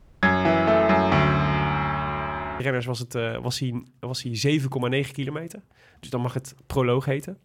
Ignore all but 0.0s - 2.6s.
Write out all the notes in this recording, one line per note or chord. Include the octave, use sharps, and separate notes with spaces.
F#2 G#6
E3
A3
F#2
D2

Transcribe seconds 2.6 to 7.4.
renners was, het, eh, was hij, was hij 7,9 kilometer. Dus dan mag het proloog heten.